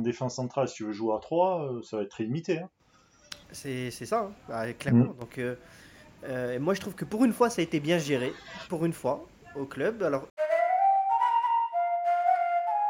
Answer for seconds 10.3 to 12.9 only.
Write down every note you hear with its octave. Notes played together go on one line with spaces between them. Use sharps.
D#5
E5
F5
F#5
G5
A#5
B5
A#5
B5
A#5
F5
F5
F#5
F5
A5
G#5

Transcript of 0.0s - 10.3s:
défense centrale, si tu veux jouer à 3, euh, ça va être très limité. Hein. C'est ça, hein. bah, clairement. Mm. Donc, euh, euh, moi, je trouve que pour une fois, ça a été bien géré, pour une fois, au club. Alors,